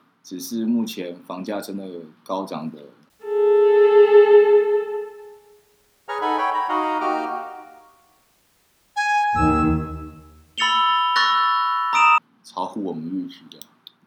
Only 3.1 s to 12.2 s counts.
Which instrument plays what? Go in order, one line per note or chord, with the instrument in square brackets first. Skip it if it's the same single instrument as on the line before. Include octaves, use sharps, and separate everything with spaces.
[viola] G#4 A4
[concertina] G#4 B4 C#5 A#5 C#6 F6
D#4 A4 F#5 G#5 B5
C#5 G5 B5
A#5 B5
D#4 F#4 D#5 F5 F#5 A#5
A#3 D#4 F#4 G4 D6 F6
[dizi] G#5
[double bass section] D#2 D#3 [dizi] E6
[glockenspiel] B5 E6 A6 C#7 F7 G7
B5 C#6 E6 F#6 A6 A#6
A#5 D#6 D7 E7 F7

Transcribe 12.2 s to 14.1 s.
超乎我们预期的。